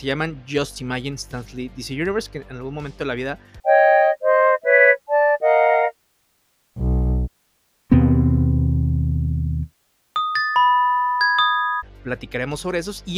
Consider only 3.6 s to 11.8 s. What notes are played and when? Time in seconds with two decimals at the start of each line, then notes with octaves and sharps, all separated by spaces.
3.66 C#5 D#5 G5
4.22 C5 D#5
4.63 B4 C#5 E5
5.09 D5 A5
5.41 A#4 D#5 F5 F#5
6.78 B1
7.91 D#2 B2 B3 C4
10.16 D#6
10.35 A6
10.56 B5
11.21 G#6
11.39 D#6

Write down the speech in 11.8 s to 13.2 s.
platicaremos sobre esos, y